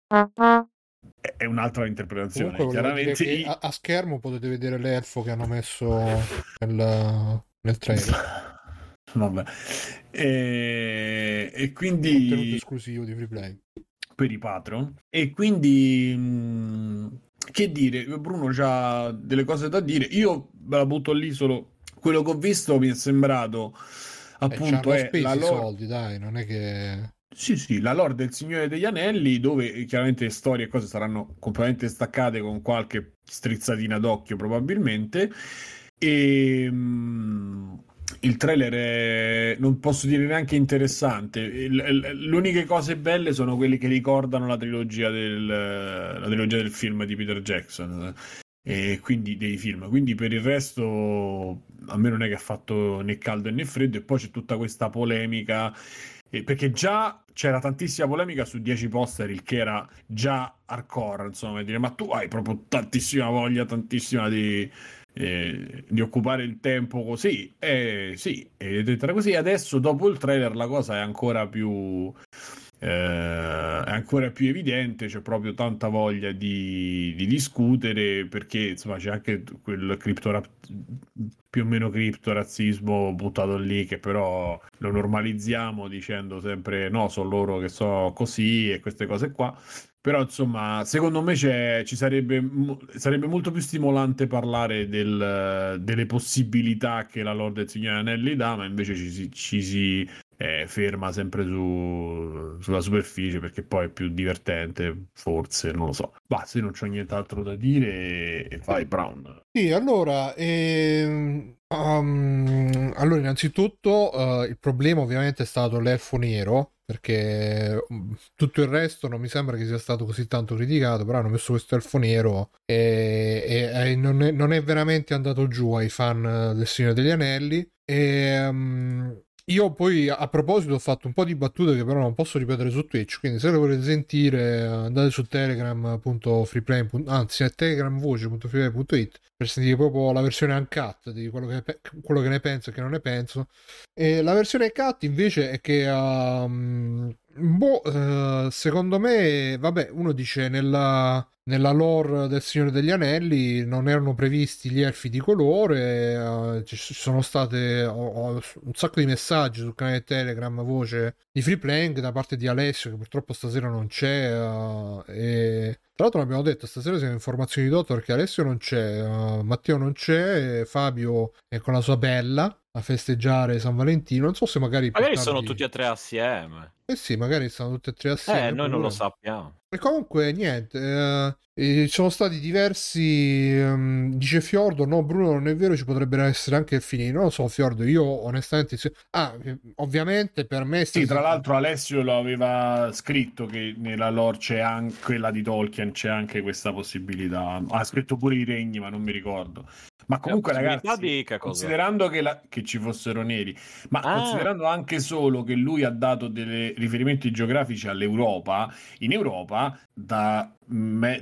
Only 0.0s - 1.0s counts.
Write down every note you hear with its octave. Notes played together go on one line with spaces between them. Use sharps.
G#3
A#3